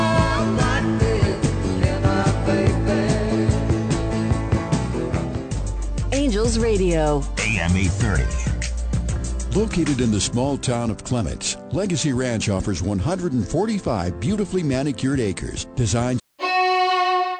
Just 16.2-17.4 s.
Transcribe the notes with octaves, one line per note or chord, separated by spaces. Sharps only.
F#4